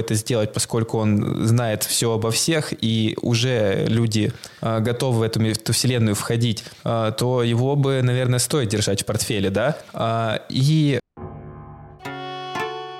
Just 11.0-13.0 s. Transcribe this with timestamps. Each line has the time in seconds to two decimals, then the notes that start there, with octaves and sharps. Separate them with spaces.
11.17 G#1 D2
12.05 C#3 F#4 F6 A6 C7
12.55 F4 A4 A5 A6 D7